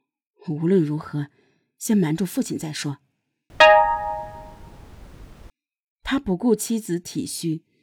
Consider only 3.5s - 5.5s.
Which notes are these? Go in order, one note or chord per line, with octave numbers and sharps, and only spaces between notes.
D#5 G#5 A#5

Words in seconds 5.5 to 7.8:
他不顾妻子体虚，